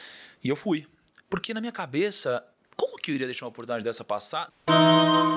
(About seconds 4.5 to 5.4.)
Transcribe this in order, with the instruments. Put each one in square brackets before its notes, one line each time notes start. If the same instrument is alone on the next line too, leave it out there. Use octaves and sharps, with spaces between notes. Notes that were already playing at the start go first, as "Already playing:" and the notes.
[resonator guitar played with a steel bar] E3 [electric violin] D#4 D#5 [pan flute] C6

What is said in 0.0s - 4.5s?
E eu fui. Porque na minha cabeça, como que eu iria deixar uma oportunidade dessa passar?